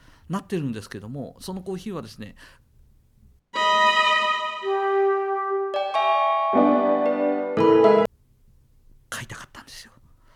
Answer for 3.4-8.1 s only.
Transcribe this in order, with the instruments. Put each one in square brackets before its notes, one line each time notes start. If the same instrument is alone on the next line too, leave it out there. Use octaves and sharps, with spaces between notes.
[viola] D#5 B5
[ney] G4
[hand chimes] D5 G5
E5 G#5 C#6
[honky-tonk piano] G3 B3 D4
[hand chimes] B4
[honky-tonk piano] E3 [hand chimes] A4 A#4 B5
[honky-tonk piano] G#3 E5 [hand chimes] B5